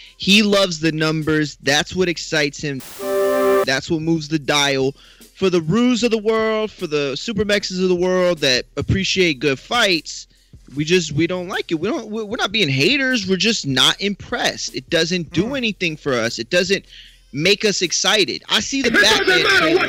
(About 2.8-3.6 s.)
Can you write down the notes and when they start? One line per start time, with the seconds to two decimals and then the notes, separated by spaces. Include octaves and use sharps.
3.00 C4 G4 D5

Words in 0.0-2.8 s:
He loves the numbers. That's what excites him.